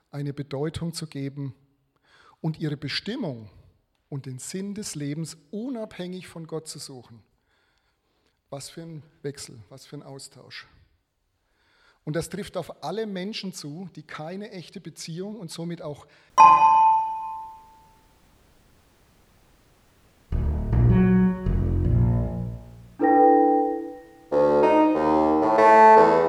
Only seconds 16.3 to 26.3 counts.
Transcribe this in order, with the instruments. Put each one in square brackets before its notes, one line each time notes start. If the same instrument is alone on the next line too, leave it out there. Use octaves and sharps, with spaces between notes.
[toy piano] A5 C6
[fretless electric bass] D1
A#1
F#3
F1
A#1
[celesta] D4 E4 A4 B4 G5 A#6
[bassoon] D2
D#4
D#2
A2
A3
E2